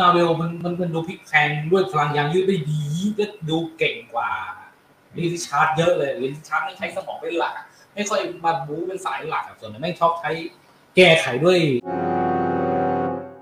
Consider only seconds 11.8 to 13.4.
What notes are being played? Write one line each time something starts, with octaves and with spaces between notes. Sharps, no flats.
G2 C#3 F3 C4 C#4 F#4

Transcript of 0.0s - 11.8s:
Marvel มันมันมันดูพลิกแพงด้วยพลังยางยืดได้ดี ก็ดูเก่งกว่าลีดิชาร์ดเยอะเลยลีดิชาร์ดไม่ใช้สมองเป็นหลักไม่ค่อยมาบู๊เป็นสายหลักส่วนใหญ่ไม่ชอบใช้แก้ไขด้วย